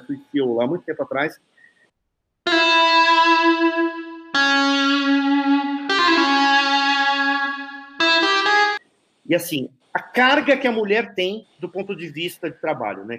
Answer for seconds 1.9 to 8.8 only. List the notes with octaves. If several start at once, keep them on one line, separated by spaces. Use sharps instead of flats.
F4
E4
C#4
G4
F4
E4
C#4
E4
G4
G#4